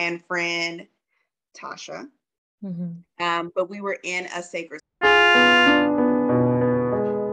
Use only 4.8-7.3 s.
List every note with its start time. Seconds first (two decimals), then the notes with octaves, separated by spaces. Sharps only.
5.03 F4 G#4
5.35 B3
5.66 D4
5.98 B3
6.29 B2
6.61 B3
6.93 G#3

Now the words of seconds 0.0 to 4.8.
and friend, Tasha. Mm-hmm. Um, but we were in a sacred